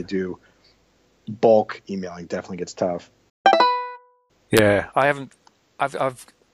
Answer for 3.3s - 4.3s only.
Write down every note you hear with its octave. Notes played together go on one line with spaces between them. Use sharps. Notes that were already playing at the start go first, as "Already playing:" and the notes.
G5
E5
B4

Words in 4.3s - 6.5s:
Yeah, I haven't. I've I've